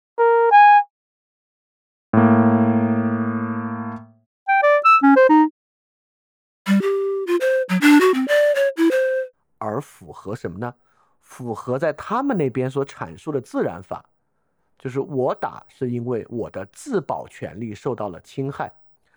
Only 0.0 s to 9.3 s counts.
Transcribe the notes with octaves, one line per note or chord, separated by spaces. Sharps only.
A#4
G#5
A2 A#3
G5
D5
E6
C#4
C5
D#4
G3
G4
F4
C5
F#3
D4
F#4
C4
D5
C#5
E4
C5